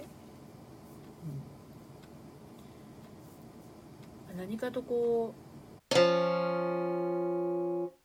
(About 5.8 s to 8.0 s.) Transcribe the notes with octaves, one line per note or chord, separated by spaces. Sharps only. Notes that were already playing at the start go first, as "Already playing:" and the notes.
F3 C#4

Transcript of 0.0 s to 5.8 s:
うん、何かとこ